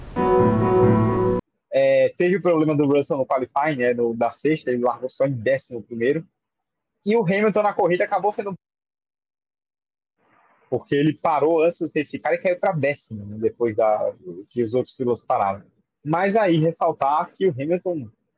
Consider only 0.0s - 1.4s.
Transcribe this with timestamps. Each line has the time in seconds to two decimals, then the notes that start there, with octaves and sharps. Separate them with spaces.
0.16 F#3 B3
0.39 A2
0.61 F#3 B3
0.83 A2
1.06 F#3 B3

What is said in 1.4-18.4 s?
É, teve o problema do Russell no qualifying, né, no, da sexta, ele largou só em décimo primeiro. E o Hamilton na corrida acabou sendo. Porque ele parou antes do safety car e caiu para décimo, né, depois da, que os outros pilotos pararam. Mas aí ressaltar que o Hamilton